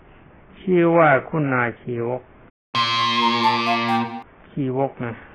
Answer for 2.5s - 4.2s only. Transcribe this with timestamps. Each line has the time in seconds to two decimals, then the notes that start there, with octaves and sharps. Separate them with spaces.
2.75 A#2 C6
2.99 C#6
3.21 A#5
3.43 A5
3.66 F5
3.88 G5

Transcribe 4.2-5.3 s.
ชีวกนะ